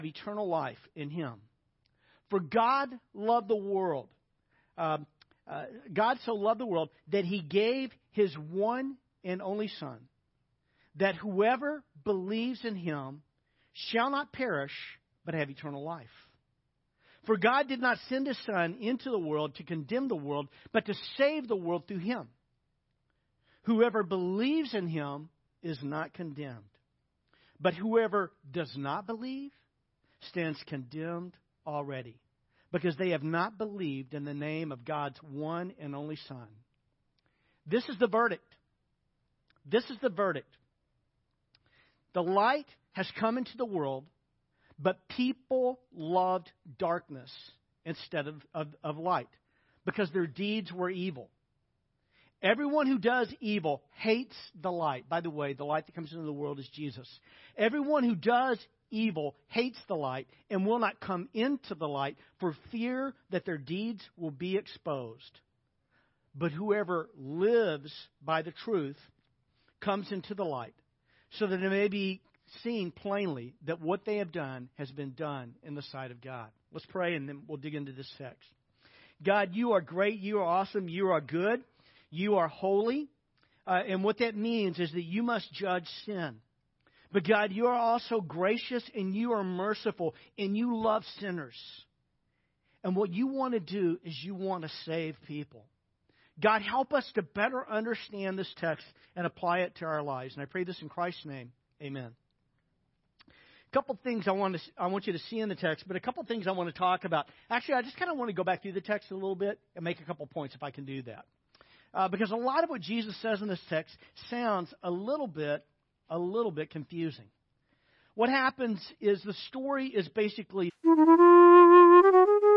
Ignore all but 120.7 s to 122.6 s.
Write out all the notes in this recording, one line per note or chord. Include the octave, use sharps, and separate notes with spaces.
E4
D#4
E4
F4
G4
F#4
G#4
G#4